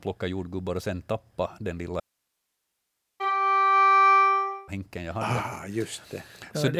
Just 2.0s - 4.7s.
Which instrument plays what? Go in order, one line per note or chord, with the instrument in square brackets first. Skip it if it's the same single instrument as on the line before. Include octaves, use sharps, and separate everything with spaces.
[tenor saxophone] G4